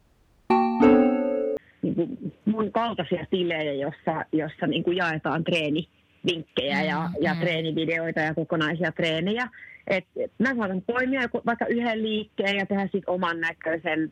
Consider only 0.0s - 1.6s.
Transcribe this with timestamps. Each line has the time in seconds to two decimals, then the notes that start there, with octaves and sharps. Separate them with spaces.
0.50 A#3 F#4 G5 A5
0.80 B3 C4 D4 A4 C5 C#5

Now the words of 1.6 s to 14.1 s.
niin kuin mun kaltaisia tilejä, jossa, jossa niin kuin jaetaan treeni vinkkejä ja, mm, ja mm. treenivideoita ja kokonaisia treenejä. Et, mä saatan poimia vaikka yhden liikkeen ja tehdä sitten oman näköisen.